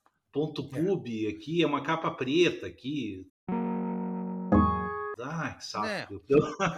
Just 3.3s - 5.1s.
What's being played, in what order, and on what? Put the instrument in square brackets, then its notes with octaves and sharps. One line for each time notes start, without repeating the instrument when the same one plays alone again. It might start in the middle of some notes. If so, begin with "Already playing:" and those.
[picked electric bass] F#3 A#3
[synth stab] E2 G#2 [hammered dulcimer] G#4 C#6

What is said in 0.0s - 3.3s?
ponto pub é. aqui, é uma capa preta aqui.